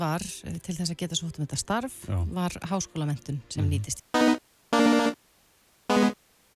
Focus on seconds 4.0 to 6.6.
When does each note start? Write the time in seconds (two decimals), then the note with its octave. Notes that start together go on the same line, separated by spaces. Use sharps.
4.14 B3 D#4
4.73 A#3 D4
5.89 G#3 B3